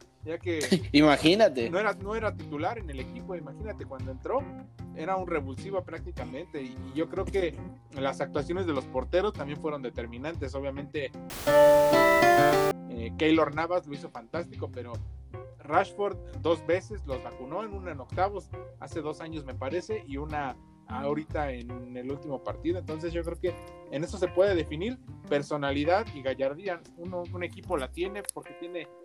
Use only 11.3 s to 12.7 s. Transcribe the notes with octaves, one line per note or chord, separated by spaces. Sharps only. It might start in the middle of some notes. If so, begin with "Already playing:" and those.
D3 D4
G3 E4
F4
D3
G4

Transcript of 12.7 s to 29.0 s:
eh, Keylor Navas lo hizo fantástico, pero Rashford dos veces los vacunó en una en octavos hace dos años me parece y una ahorita en el último partido. Entonces yo creo que en eso se puede definir personalidad y gallardía. Uno, un equipo la tiene porque tiene